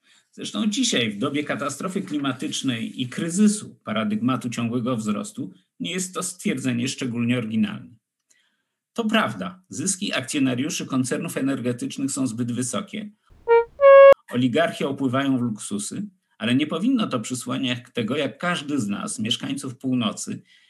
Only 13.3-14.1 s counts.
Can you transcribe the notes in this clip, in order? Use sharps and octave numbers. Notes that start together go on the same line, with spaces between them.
A#4
C#5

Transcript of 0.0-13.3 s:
Zresztą dzisiaj, w dobie katastrofy klimatycznej i kryzysu paradygmatu ciągłego wzrostu, nie jest to stwierdzenie szczególnie oryginalne. To prawda, zyski akcjonariuszy koncernów energetycznych są zbyt wysokie,